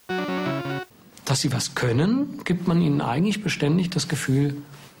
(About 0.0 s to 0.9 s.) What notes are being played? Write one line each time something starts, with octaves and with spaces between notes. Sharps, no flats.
F#3 F#4
D4
F#3 C#4
D4
C#3 E4
F4
C#3
F#4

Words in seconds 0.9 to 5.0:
dass sie was können, gibt man ihnen eigentlich beständig das Gefühl,